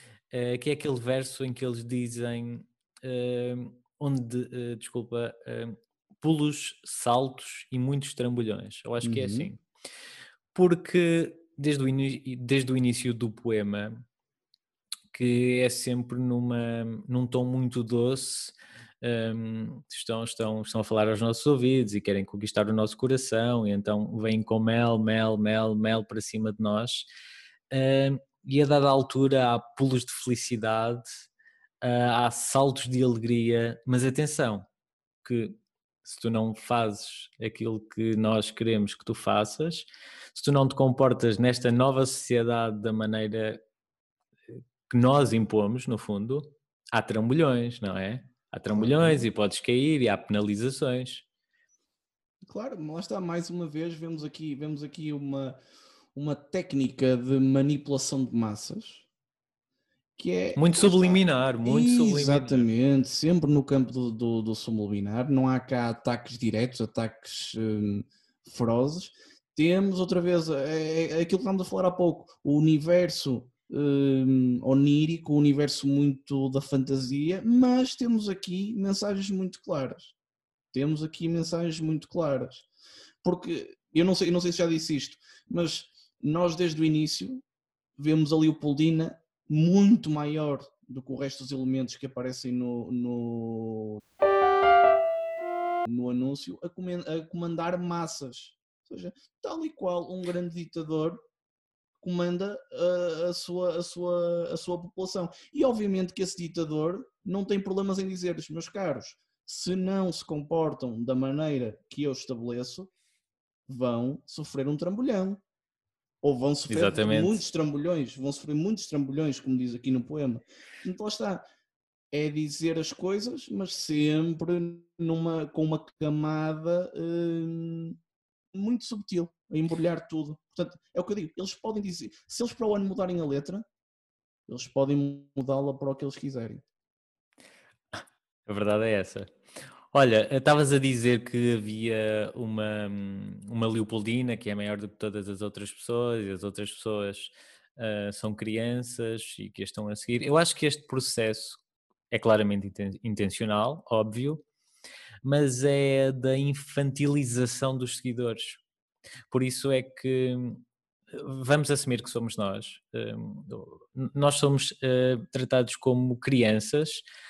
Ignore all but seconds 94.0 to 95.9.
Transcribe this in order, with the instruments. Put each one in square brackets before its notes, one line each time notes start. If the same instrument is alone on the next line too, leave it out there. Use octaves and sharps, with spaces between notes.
[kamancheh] G4 [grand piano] D5
[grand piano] F#5
F5
E5
[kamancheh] F4